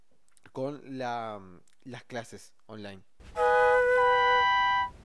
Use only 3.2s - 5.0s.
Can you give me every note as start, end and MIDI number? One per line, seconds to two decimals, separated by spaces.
3.37 4.40 71
3.37 3.74 75
3.37 3.74 80
3.97 4.84 79
3.97 4.84 83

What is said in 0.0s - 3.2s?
con la, las clases online.